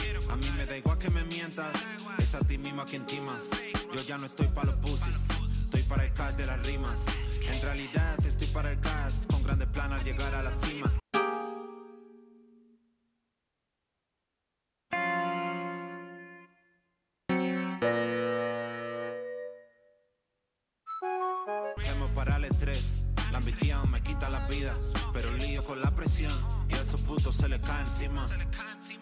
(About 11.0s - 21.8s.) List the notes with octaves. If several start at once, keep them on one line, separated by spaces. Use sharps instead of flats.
A#3 G4 G#4 G5
F3 F#3 C#4 F4 F5
F#3 C4 C#7
A#2 B4 D5 A#6
E6
F#4 G#5
C#6
G#3 G#5
C#5